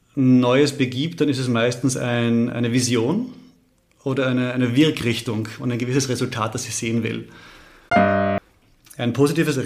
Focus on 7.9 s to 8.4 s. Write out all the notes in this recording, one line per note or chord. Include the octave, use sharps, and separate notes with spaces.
F5
G2 D#5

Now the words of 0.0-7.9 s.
Neues begibt, dann ist es meistens ein, eine Vision oder eine, eine Wirkrichtung und ein gewisses Resultat, das sie sehen will